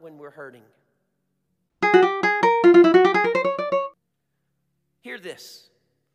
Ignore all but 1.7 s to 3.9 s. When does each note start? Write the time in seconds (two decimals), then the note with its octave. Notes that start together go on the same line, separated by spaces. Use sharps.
1.82 G#4
1.94 F#4
2.02 G4
2.23 G#4
2.43 A#4
2.64 F4
2.74 F4
2.84 E4
2.94 F#4
3.05 G4
3.14 G#4
3.24 A#4
3.35 C5
3.44 C#5
3.58 D5
3.72 C#5